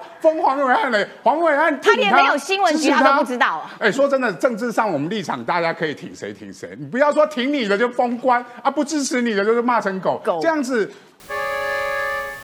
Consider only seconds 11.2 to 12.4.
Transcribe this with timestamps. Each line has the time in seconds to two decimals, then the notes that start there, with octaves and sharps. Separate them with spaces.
11.29 G#4 C#5 D5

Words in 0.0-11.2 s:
封黄伟汉了。黄伟汉他连没有新闻局他都不知道啊哎，说真的，政治上我们立场大家可以挺谁挺谁，你不要说挺你的就封官啊，不支持你的就是骂成狗，狗这样子。